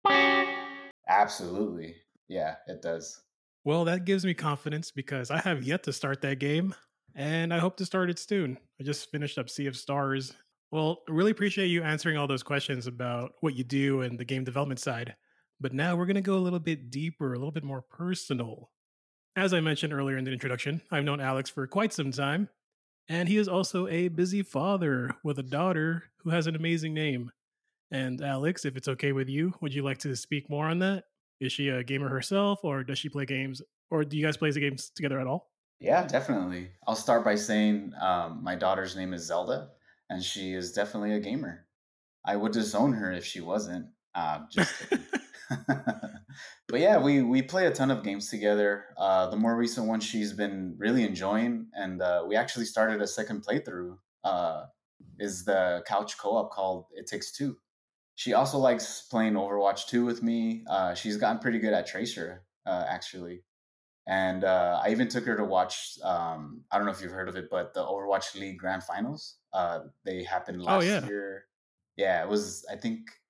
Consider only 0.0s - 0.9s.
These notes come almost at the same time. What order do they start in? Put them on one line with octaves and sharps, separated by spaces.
G4 C#4 F#4